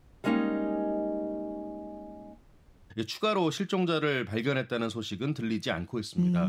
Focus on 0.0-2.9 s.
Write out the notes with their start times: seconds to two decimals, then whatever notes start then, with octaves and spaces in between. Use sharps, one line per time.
0.24 G3 G#3 A#3 C#4 D#4 G4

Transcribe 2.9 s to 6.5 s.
추가로 실종자를 발견했다는 소식은 들리지 않고 있습니다.